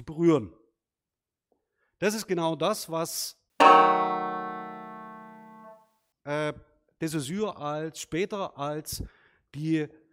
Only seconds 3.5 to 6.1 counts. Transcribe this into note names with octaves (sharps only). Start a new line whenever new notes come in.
D#3 F#3 A3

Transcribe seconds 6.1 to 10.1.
äh, de Saussure als später als die